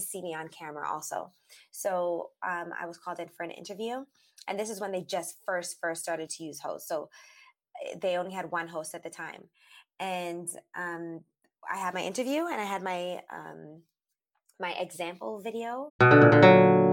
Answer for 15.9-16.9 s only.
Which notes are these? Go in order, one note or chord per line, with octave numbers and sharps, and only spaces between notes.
B2
D3
A#2
D3
F#3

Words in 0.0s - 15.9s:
see me on camera also. So um, I was called in for an interview, and this is when they just first first started to use hosts. So eh, they only had one host at the time, and um, I had my interview, and I had my um, my example video,